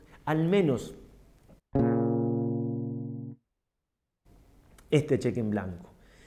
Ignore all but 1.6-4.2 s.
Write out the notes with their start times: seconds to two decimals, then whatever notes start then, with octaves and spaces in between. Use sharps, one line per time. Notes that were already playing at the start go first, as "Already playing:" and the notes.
1.75 A#2 C#3